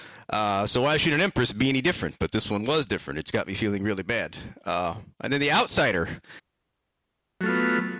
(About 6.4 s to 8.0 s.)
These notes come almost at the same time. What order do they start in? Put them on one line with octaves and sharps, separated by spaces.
F#3 A3 F4 B3